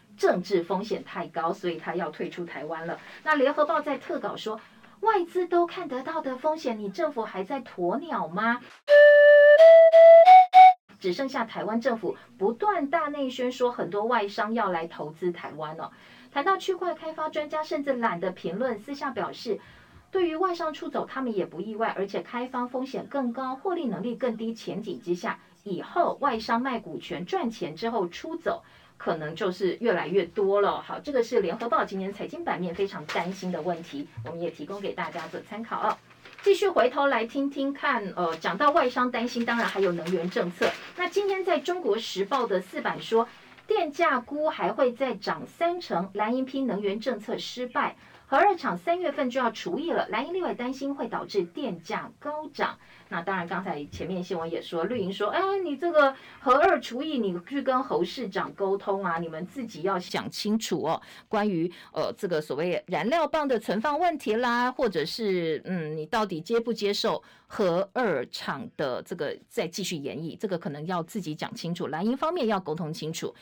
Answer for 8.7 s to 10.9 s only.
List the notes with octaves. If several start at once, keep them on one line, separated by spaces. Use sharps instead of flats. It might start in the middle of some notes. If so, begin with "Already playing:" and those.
D5
E5
E5
F#5
F#5